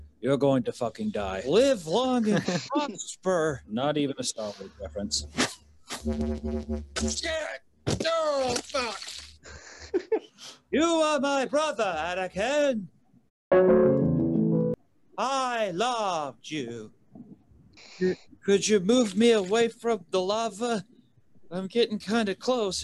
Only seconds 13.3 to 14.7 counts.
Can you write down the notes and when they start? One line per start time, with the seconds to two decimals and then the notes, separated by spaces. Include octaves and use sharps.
13.52 F#3 C#5
13.68 A3 C5
13.85 C#3
14.01 E2
14.19 E3
14.35 A3
14.51 C3 B4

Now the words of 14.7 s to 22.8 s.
I loved you. Could you move me away from the lava? I'm getting kind of close.